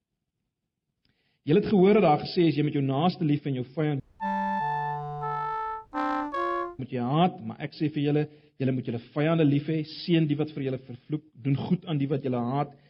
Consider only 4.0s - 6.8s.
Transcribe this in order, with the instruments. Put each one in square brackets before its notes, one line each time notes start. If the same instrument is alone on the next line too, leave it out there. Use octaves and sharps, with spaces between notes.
[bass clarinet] G3 [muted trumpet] A5
[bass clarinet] D3
[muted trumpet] A4
[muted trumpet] C4 [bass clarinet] D4
[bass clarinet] F4 [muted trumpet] C#5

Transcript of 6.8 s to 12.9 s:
moet jy haat, maar ek sê vir julle, julle moet julle vyande lief hê, seën die wat vir julle vervloek, doen goed aan die wat julle haat